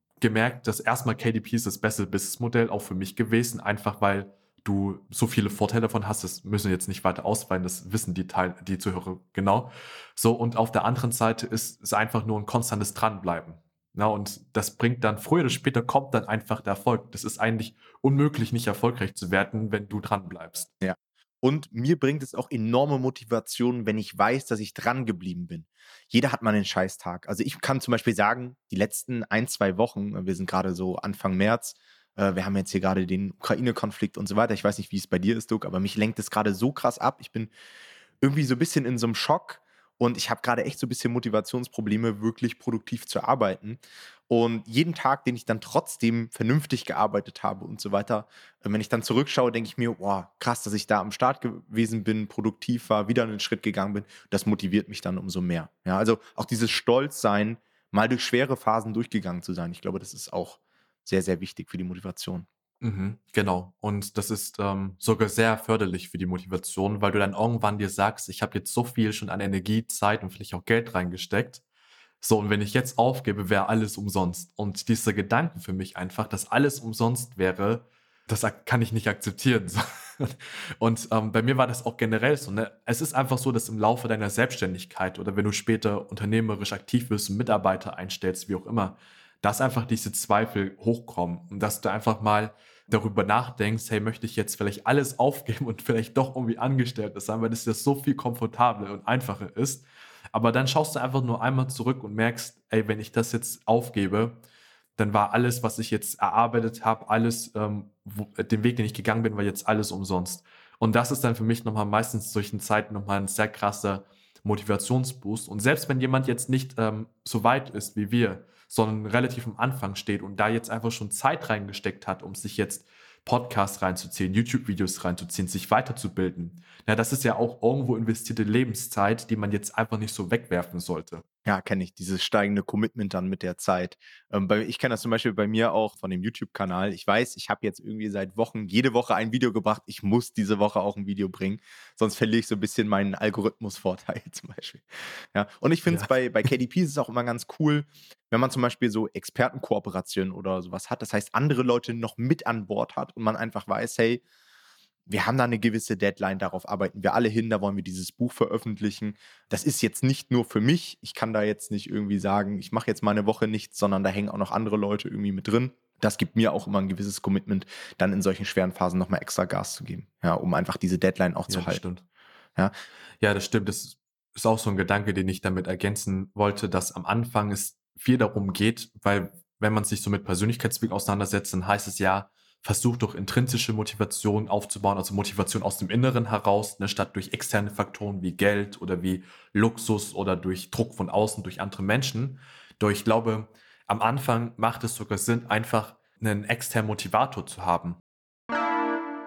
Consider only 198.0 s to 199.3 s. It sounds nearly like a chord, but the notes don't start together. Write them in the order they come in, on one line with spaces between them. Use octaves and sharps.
A#3 D4 E4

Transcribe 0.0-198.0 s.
gemerkt, dass erstmal KDP ist das beste Businessmodell auch für mich gewesen, einfach weil du so viele Vorteile davon hast, das müssen wir jetzt nicht weiter ausweiten, das wissen die Teil, die Zuhörer genau. So, und auf der anderen Seite ist es einfach nur ein konstantes Dranbleiben. Na, und das bringt dann, früher oder später kommt dann einfach der Erfolg. Das ist eigentlich unmöglich, nicht erfolgreich zu werden, wenn du dran bleibst. Ja. Und mir bringt es auch enorme Motivation, wenn ich weiß, dass ich dran geblieben bin. Jeder hat mal einen Scheißtag. Also ich kann zum Beispiel sagen, die letzten ein, zwei Wochen, wir sind gerade so Anfang März, äh, wir haben jetzt hier gerade den Ukraine-Konflikt und so weiter. Ich weiß nicht, wie es bei dir ist, Doug, aber mich lenkt es gerade so krass ab. Ich bin irgendwie so ein bisschen in so einem Schock und ich habe gerade echt so ein bisschen Motivationsprobleme, wirklich produktiv zu arbeiten. Und jeden Tag, den ich dann trotzdem vernünftig gearbeitet habe und so weiter, äh, wenn ich dann zurückschaue, denke ich mir, boah, krass, dass ich da am Start gewesen bin, produktiv war, wieder einen Schritt gegangen bin. Das motiviert mich dann umso mehr. Ja, also auch dieses Stolzsein, mal durch schwere Phasen durchgegangen zu sein. Ich glaube, das ist auch sehr, sehr wichtig für die Motivation. Mhm, genau. Und das ist ähm, sogar sehr förderlich für die Motivation, weil du dann irgendwann dir sagst, ich habe jetzt so viel schon an Energie, Zeit und vielleicht auch Geld reingesteckt. So, und wenn ich jetzt aufgebe, wäre alles umsonst. Und dieser Gedanke für mich einfach, dass alles umsonst wäre, das kann ich nicht akzeptieren. Und ähm, bei mir war das auch generell so. Ne? Es ist einfach so, dass im Laufe deiner Selbstständigkeit oder wenn du später unternehmerisch aktiv wirst Mitarbeiter einstellst, wie auch immer, dass einfach diese Zweifel hochkommen und dass du einfach mal darüber nachdenkst, hey, möchte ich jetzt vielleicht alles aufgeben und vielleicht doch irgendwie Angestellte sein, weil das ja so viel komfortabler und einfacher ist. Aber dann schaust du einfach nur einmal zurück und merkst, ey, wenn ich das jetzt aufgebe, dann war alles, was ich jetzt erarbeitet habe, alles, ähm, wo, den Weg, den ich gegangen bin, war jetzt alles umsonst. Und das ist dann für mich nochmal meistens solchen Zeiten nochmal ein sehr krasser Motivationsboost. Und selbst wenn jemand jetzt nicht ähm, so weit ist wie wir, sondern relativ am Anfang steht und da jetzt einfach schon Zeit reingesteckt hat, um sich jetzt Podcasts reinzuziehen, YouTube-Videos reinzuziehen, sich weiterzubilden. Ja, das ist ja auch irgendwo investierte Lebenszeit, die man jetzt einfach nicht so wegwerfen sollte. Ja, kenne ich, dieses steigende Commitment dann mit der Zeit. Ähm, bei, ich kenne das zum Beispiel bei mir auch von dem YouTube-Kanal. Ich weiß, ich habe jetzt irgendwie seit Wochen jede Woche ein Video gebracht. Ich muss diese Woche auch ein Video bringen, sonst verliere ich so ein bisschen meinen Algorithmusvorteil zum Beispiel. Ja, und ich finde es ja. bei, bei KDP ist es auch immer ganz cool, wenn man zum Beispiel so Expertenkooperationen oder sowas hat. Das heißt, andere Leute noch mit an Bord hat und man einfach weiß, hey, wir haben da eine gewisse Deadline, darauf arbeiten wir alle hin, da wollen wir dieses Buch veröffentlichen. Das ist jetzt nicht nur für mich, ich kann da jetzt nicht irgendwie sagen, ich mache jetzt mal eine Woche nichts, sondern da hängen auch noch andere Leute irgendwie mit drin. Das gibt mir auch immer ein gewisses Commitment, dann in solchen schweren Phasen nochmal extra Gas zu geben, ja, um einfach diese Deadline auch ja, zu halten. Stimmt. Ja. ja, das stimmt. Das ist auch so ein Gedanke, den ich damit ergänzen wollte, dass am Anfang es viel darum geht, weil wenn man sich so mit Persönlichkeitsweg auseinandersetzt, dann heißt es ja, versucht doch intrinsische Motivation aufzubauen, also Motivation aus dem Inneren heraus, ne, statt durch externe Faktoren wie Geld oder wie Luxus oder durch Druck von außen durch andere Menschen. Doch ich glaube, am Anfang macht es sogar Sinn, einfach einen externen Motivator zu haben.